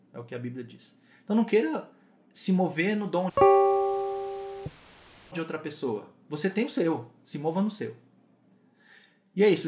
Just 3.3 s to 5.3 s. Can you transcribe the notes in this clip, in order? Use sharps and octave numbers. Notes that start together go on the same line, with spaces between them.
G4 C#5